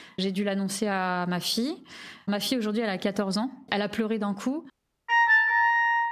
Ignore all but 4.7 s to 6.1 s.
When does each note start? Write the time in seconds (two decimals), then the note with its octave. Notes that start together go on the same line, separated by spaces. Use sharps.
5.09 A#5
5.28 A5
5.48 A#5